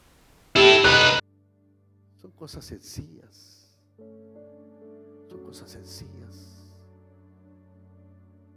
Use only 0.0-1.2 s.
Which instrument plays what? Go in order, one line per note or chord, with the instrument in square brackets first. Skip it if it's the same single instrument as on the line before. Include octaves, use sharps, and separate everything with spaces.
[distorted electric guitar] E4 A4 [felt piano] G4
[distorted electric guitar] D#4 B4 [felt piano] F#6